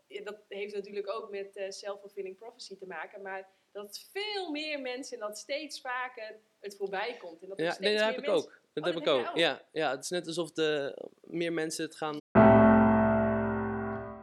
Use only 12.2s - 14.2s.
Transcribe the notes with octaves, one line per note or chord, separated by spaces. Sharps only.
C2 A2 A3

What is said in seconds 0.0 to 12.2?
dat heeft natuurlijk ook met self-fulfilling prophecy te maken, maar dat veel meer mensen en dat steeds vaker het voorbij komt. En dat ja, nee, dat heb ik ook. Dat Oh, heb ik ook. Ja, ja, het is net alsof de, meer mensen het gaan